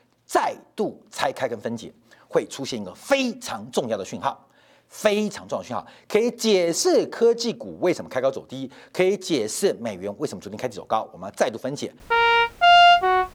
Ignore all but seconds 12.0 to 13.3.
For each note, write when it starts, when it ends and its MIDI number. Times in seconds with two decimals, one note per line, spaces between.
12.11 12.44 70
12.62 12.94 77
13.02 13.21 66